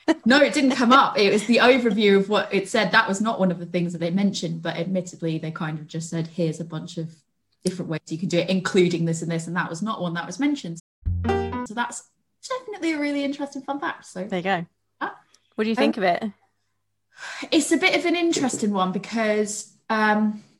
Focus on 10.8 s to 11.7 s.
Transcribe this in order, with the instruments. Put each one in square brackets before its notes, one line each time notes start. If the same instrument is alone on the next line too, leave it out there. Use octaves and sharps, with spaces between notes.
[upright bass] F2
[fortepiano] A#3 G4
B3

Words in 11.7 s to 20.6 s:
So that's definitely a really interesting fun fact. So there you go. what do you think um, of it? It's a bit of an interesting one because um,